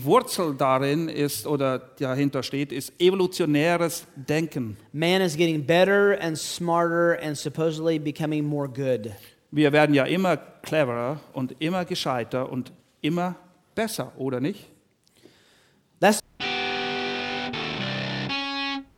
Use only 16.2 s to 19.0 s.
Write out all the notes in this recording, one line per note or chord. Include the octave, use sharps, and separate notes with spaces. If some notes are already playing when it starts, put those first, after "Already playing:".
B3 G4
D#2 A4
C2 D4
C#4